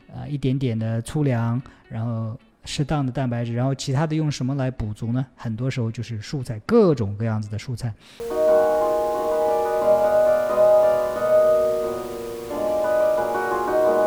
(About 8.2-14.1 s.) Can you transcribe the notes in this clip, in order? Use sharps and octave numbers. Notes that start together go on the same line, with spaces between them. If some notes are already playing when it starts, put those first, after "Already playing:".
Already playing: A#3
D#4 F#4
D#3 G#3 B3 F#4 A#4
F4 G#4
D#3 A#3 F#4 A#4
G#4 B4
A#4 D5
B4 D#5
B2 G#3 B3 D5 F5
F5
D#5 F#5
D5 F5
B2 G#3 B3 B4 D#5
D5 F5
B2 A#3 D#5 F#5
A#2 F#3 B3
D3 F3 G#3 B3 D5 F5
D5 F5
B4 D#5
A#4 D5
A#2 F#3 A#3 G#4 B4
F#4 A#4
F4 G#4
D#4 F#4
A#2 G#3 B3